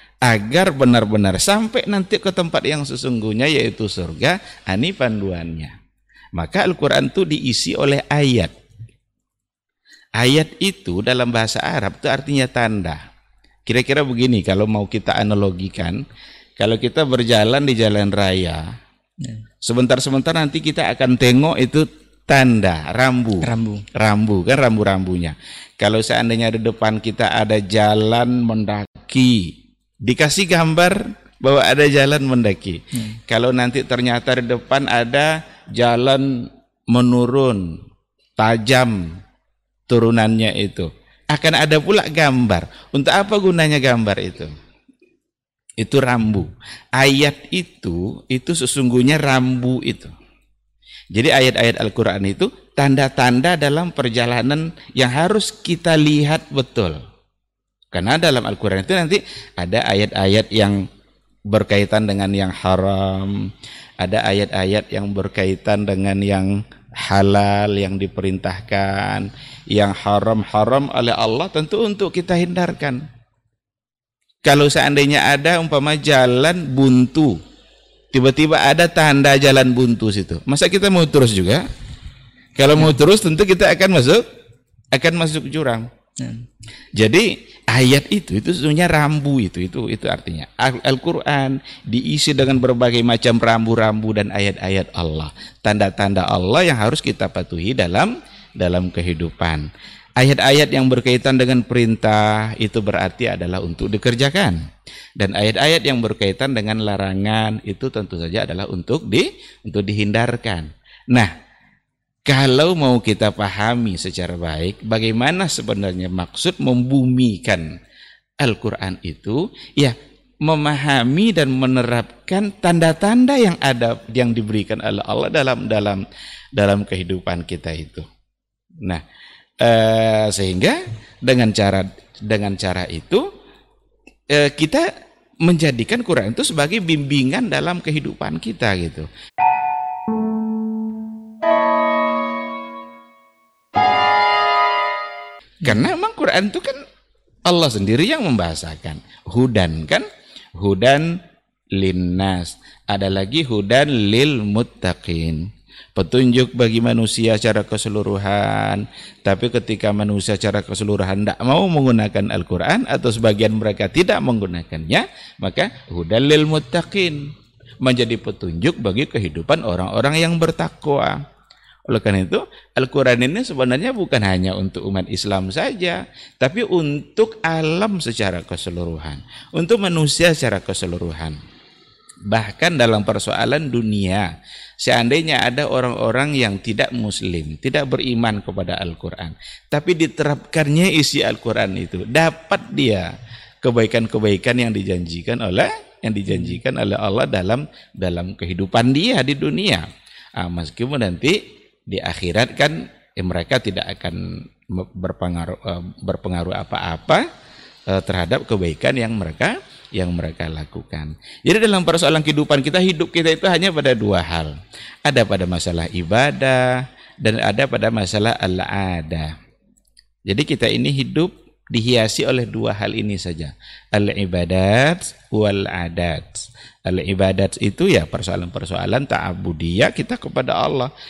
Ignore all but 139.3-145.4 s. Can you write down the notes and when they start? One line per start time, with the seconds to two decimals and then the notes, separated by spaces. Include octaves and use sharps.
139.38 F#5 A5 A#5
140.08 A3
141.42 A#3 E4 C#5 D#5 A5
143.76 G#4 B4 D5 D#5 F5 F#5 G#5 B5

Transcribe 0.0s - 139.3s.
agar benar-benar sampai nanti ke tempat yang sesungguhnya yaitu surga, ah, ini panduannya. Maka Al-Qur'an itu diisi oleh ayat. Ayat itu dalam bahasa Arab itu artinya tanda. Kira-kira begini kalau mau kita analogikan, kalau kita berjalan di jalan raya, Ya. Sebentar-sebentar nanti kita akan tengok itu tanda rambu. Rambu. Rambu kan rambu-rambunya. Kalau seandainya di depan kita ada jalan mendaki, dikasih gambar bahwa ada jalan mendaki. Hmm. Kalau nanti ternyata di depan ada jalan menurun, tajam turunannya itu. Akan ada pula gambar. Untuk apa gunanya gambar itu? Itu rambu. Ayat itu itu sesungguhnya rambu itu. Jadi ayat-ayat Al-Qur'an itu tanda-tanda dalam perjalanan yang harus kita lihat betul. Karena dalam Al-Qur'an itu nanti ada ayat-ayat yang berkaitan dengan yang haram, ada ayat-ayat yang berkaitan dengan yang halal yang diperintahkan, yang haram-haram oleh Allah tentu untuk kita hindarkan. Kalau seandainya ada umpama jalan buntu, tiba-tiba ada tanda jalan buntu situ. Masa kita mau terus juga? Kalau mau terus tentu kita akan masuk akan masuk jurang. Ya. Jadi ayat itu itu sesungguhnya rambu itu itu itu artinya Al-Qur'an diisi dengan berbagai macam rambu-rambu dan ayat-ayat Allah, tanda-tanda Allah yang harus kita patuhi dalam dalam kehidupan. Ayat-ayat yang berkaitan dengan perintah itu berarti adalah untuk dikerjakan. Dan ayat-ayat yang berkaitan dengan larangan itu tentu saja adalah untuk di untuk dihindarkan. Nah, kalau mau kita pahami secara baik bagaimana sebenarnya maksud membumikan Al-Qur'an itu, ya memahami dan menerapkan tanda-tanda yang ada yang diberikan Allah dalam dalam dalam kehidupan kita itu. Nah, eh, sehingga dengan cara dengan cara itu eh, kita menjadikan Quran itu sebagai bimbingan dalam kehidupan kita gitu.